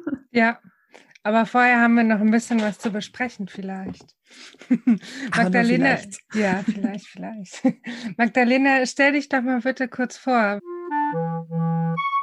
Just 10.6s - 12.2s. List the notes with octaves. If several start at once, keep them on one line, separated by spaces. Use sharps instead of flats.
F4
D4
E3
E3
C#6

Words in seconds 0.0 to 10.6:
Ja, aber vorher haben wir noch ein bisschen was zu besprechen, vielleicht. Magdalena, vielleicht. ja, vielleicht, vielleicht. Magdalena, stell dich doch mal bitte kurz vor.